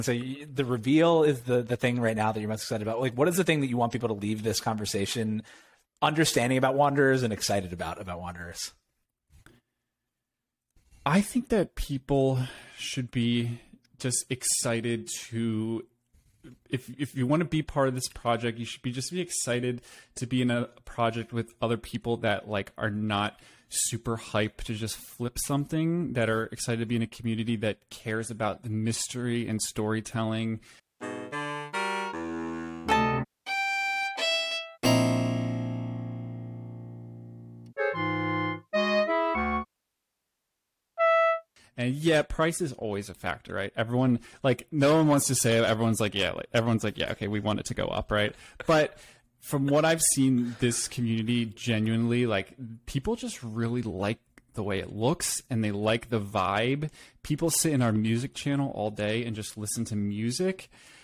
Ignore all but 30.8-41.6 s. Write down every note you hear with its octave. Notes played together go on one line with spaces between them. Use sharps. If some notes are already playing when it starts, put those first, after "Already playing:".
G#2 B2
D3
G3 F#4 A#4
E2
D2 C3 A4 D#5 A5
G5
E5
A#1 C4 E4 C5 D#5 A#5
G#4 A4 C5 C#5
G#2 E3 F4 C6
G#3 F#4 D#5
E4 G#4 E5
D2 F#5 C#6
E5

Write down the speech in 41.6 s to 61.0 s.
And yeah, price is always a factor, right? Everyone like no one wants to say it. everyone's like, yeah, like everyone's like, yeah, okay, we want it to go up, right? But from what I've seen, this community genuinely like people just really like the way it looks and they like the vibe. People sit in our music channel all day and just listen to music